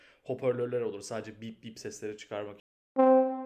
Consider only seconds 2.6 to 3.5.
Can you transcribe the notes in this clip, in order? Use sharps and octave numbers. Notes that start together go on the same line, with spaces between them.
C4